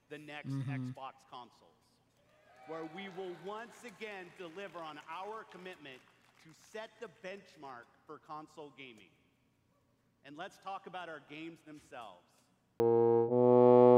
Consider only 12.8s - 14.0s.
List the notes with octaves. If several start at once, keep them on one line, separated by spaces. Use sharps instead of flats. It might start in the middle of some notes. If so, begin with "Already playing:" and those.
Already playing: A#2
B2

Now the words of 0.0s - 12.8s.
The next Mhm. Xbox consoles, where we will once again deliver on our commitment to set the benchmark for console gaming. And let's talk about our games themselves.